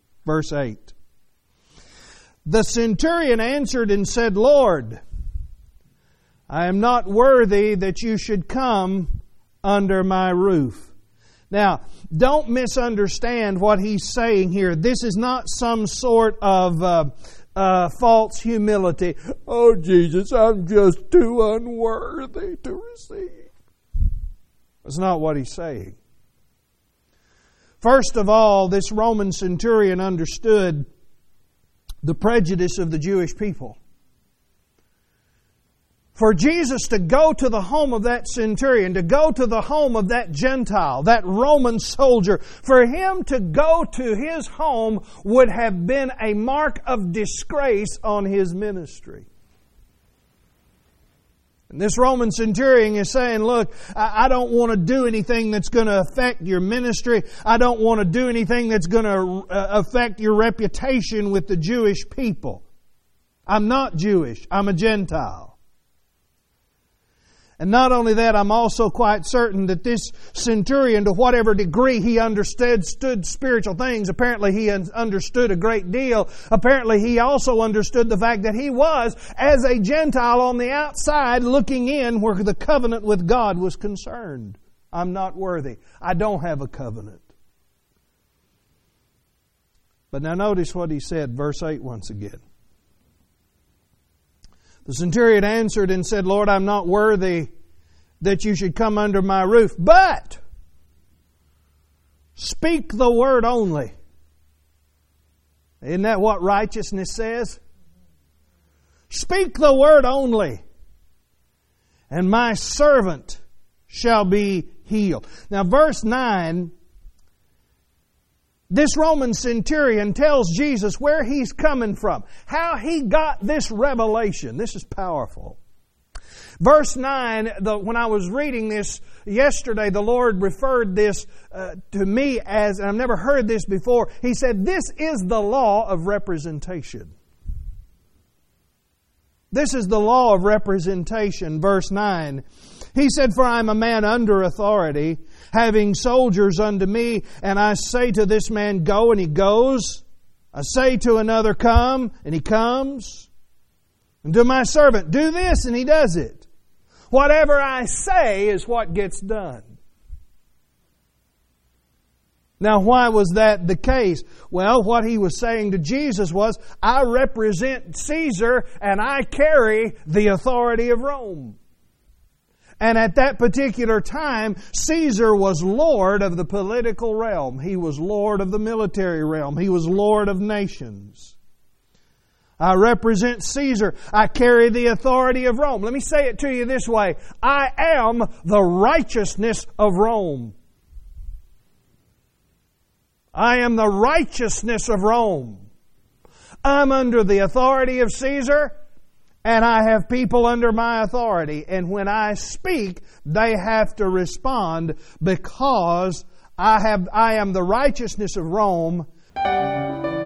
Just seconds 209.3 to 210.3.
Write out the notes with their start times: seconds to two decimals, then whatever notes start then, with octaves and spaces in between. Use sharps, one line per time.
209.36 G5
209.45 G3 D5 F#5
209.60 C#3
209.74 C#3
209.89 E4
210.04 E3 D5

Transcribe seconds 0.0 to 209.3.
Verse 8. The centurion answered and said, Lord, I am not worthy that you should come under my roof. Now, don't misunderstand what he's saying here. This is not some sort of uh, uh, false humility. Oh, Jesus, I'm just too unworthy to receive. That's not what he's saying. First of all, this Roman centurion understood the prejudice of the Jewish people. For Jesus to go to the home of that centurion, to go to the home of that Gentile, that Roman soldier, for him to go to his home would have been a mark of disgrace on his ministry. And this Roman centurion is saying, look, I don't want to do anything that's going to affect your ministry. I don't want to do anything that's going to uh, affect your reputation with the Jewish people. I'm not Jewish. I'm a Gentile. And not only that, I'm also quite certain that this centurion, to whatever degree he understood stood spiritual things, apparently he understood a great deal. Apparently he also understood the fact that he was, as a Gentile on the outside, looking in where the covenant with God was concerned. I'm not worthy. I don't have a covenant. But now notice what he said, verse 8 once again. The centurion answered and said, Lord, I'm not worthy that you should come under my roof, but speak the word only. Isn't that what righteousness says? Speak the word only, and my servant shall be healed. Now, verse 9 this Roman centurion tells Jesus where he's coming from, how he got this revelation. This is powerful. Verse 9, the, when I was reading this yesterday, the Lord referred this uh, to me as, and I've never heard this before, He said, This is the law of representation. This is the law of representation, verse 9. He said, For I am a man under authority, having soldiers unto me, and I say to this man, Go, and he goes. I say to another, Come, and he comes. And to my servant, Do this, and he does it. Whatever I say is what gets done. Now, why was that the case? Well, what he was saying to Jesus was, I represent Caesar and I carry the authority of Rome. And at that particular time, Caesar was Lord of the political realm. He was Lord of the military realm. He was Lord of nations. I represent Caesar. I carry the authority of Rome. Let me say it to you this way. I am the righteousness of Rome. I am the righteousness of Rome. I'm under the authority of Caesar and I have people under my authority. And when I speak, they have to respond because I have, I am the righteousness of Rome.